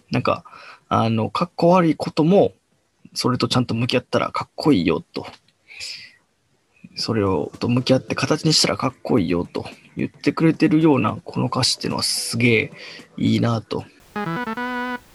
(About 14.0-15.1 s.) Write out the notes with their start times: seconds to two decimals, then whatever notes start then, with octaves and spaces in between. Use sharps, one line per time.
14.16 G#3
14.26 E3
14.36 B3
14.47 A3
14.57 B3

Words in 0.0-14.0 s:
なんか、あの、かっこ悪いことも、それとちゃんと向き合ったらかっこいいよと。それをと向き合って形にしたらかっこいいよと言ってくれてるようなこの歌詞っていうのはすげえいいなと